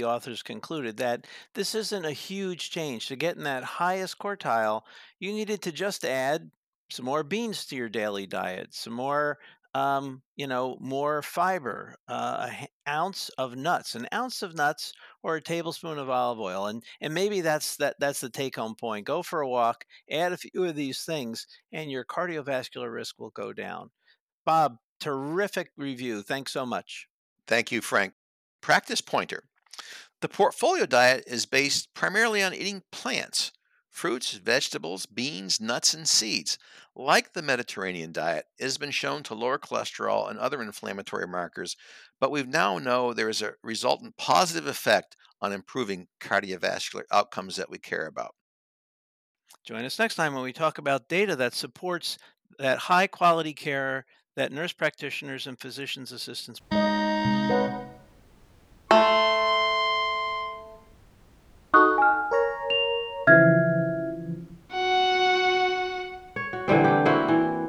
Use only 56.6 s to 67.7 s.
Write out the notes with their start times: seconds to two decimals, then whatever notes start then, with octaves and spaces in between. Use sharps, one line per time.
56.72 G#3 D#4 D#5
57.25 C3 G#3
57.50 B4 C#5 F#5
58.91 A3 C6
61.74 D#4 F#4 A4 C#6 D#6 F#6
61.98 G#5 F6
62.31 A#4 C#5 A#5
62.70 F7
63.27 C#3 E3 F3 E5 F6 G#6
64.73 F#4 F#5
66.36 C#5
66.53 F#4
66.68 D3 E3 G3 C4
66.84 A3 G4
67.05 A#3 C4 E4 F#4
67.28 E3